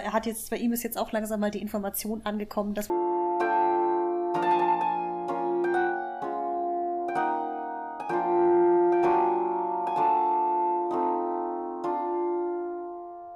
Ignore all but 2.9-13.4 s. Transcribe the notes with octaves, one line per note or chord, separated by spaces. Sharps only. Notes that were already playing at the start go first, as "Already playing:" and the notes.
Already playing: A3 D4 F4 F5
A3 D4 F4 G5
F3 A#3 D4 F4 A#5
A5
G#5
A5
G#5
A#3 C#4 F4
G5
F#5
G#3 C#4 F4
G5
A#3 D#4 F#5
G#5
F3 A#3 D4 F4 G5
G5
F#3 A#3 D4 F4 G#5
G#5
A3 D4 F4 A5
A3 C4 D#4
D4 F4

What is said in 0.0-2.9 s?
er hat jetzt, bei ihm ist jetzt auch langsam mal die Information angekommen, dass